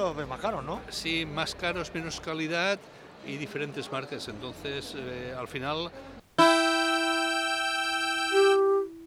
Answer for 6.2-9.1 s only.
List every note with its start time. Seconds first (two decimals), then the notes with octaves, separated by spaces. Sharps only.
6.38 E4 G5 E6 G6
8.32 G4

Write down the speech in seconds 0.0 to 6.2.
los ves más caros, ¿no? Sí, más caros, menos calidad y diferentes marcas. Entonces, eh, al final